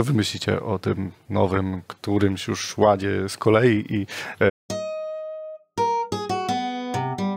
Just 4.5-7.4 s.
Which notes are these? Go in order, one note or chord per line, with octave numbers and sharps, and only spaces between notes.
D#5
A#4
G#4
F#4
B3
C3
G3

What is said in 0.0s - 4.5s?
wy myślicie o tym nowym, którymś już ładzie z kolei i